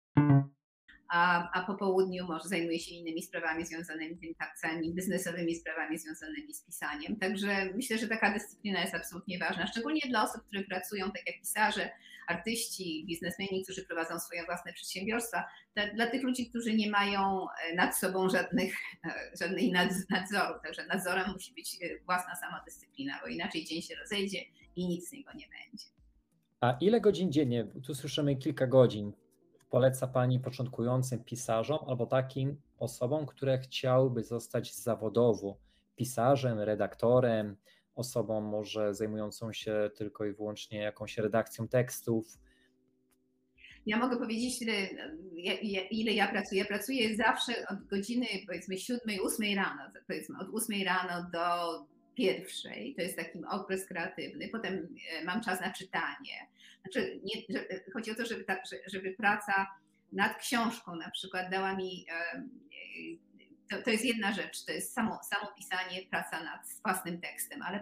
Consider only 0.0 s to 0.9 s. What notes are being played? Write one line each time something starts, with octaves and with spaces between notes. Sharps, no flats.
D3
C#3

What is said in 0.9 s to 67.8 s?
a, a po południu może zajmuje się innymi sprawami związanymi tym takcami, biznesowymi sprawami związanymi z pisaniem. Także myślę, że taka dyscyplina jest absolutnie ważna, szczególnie dla osób, które pracują tak jak pisarze, artyści, biznesmeni, którzy prowadzą swoje własne przedsiębiorstwa. Dla, dla tych ludzi, którzy nie mają e, nad sobą żadnych, e, żadnej nadzoru, także nadzorem musi być e, własna samodyscyplina, bo inaczej dzień się rozejdzie i nic z niego nie będzie. A ile godzin dziennie, tu słyszymy kilka godzin, poleca Pani początkującym pisarzom albo takim osobom, które chciałyby zostać zawodowo pisarzem, redaktorem, osobą może zajmującą się tylko i wyłącznie jakąś redakcją tekstów? Ja mogę powiedzieć, ile, ile ja pracuję. Pracuję zawsze od godziny powiedzmy 7, 8 rano, powiedzmy od 8 rano do pierwszej, to jest taki okres kreatywny, potem e, mam czas na czytanie. Znaczy, nie, chodzi o to, żeby, ta, żeby praca nad książką na przykład dała mi e, to, to jest jedna rzecz, to jest samo, samo pisanie, praca nad własnym tekstem, ale